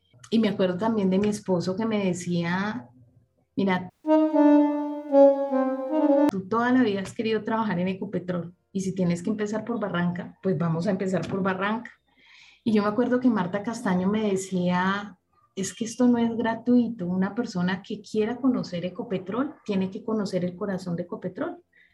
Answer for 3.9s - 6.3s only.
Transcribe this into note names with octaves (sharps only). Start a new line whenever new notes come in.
D#4
D4
C#4
C4
D#4
D4
C#4
D4